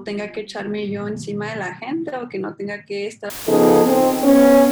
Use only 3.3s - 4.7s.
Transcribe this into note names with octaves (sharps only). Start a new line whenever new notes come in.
C#3 F3 B3 D#4 G#4 A4
C4
B3 C#4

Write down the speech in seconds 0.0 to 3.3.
tenga que echarme yo encima de la gente o que no tenga que estar